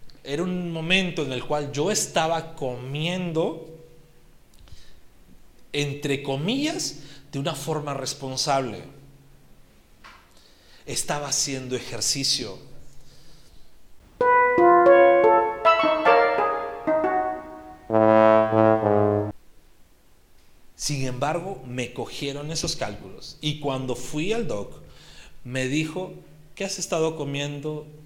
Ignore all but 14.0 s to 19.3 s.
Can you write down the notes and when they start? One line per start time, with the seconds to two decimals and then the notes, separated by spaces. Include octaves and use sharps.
14.21 B4
14.58 F4
14.86 C#5
15.24 A4
15.65 E5 B5 E6
15.79 D#4 C#6
16.05 A#4 C#5 D5 F5 A5
16.38 G#4
16.87 D#4
17.04 F#4
17.90 A2
18.52 A2
18.82 G#2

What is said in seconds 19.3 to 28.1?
Sin embargo, me cogieron esos cálculos y cuando fui al doc, me dijo, ¿qué has estado comiendo?